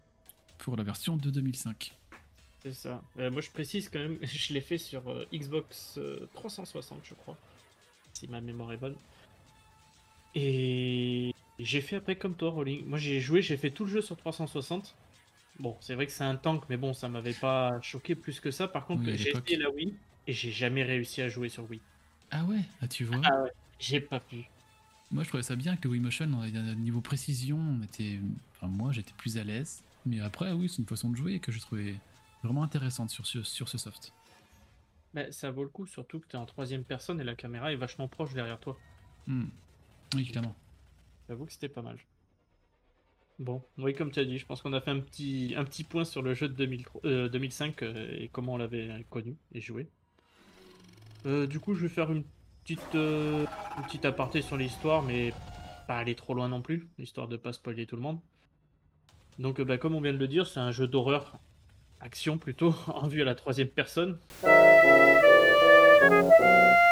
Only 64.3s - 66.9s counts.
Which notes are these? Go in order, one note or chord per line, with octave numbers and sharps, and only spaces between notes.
G#2 D#3 F#3 E5
D#2 C#3 F3
F2 C3 E3 D5
G#2 E3
F#2 C#3 F3 C#5
G#4
E5
C2 B2 F#3 F5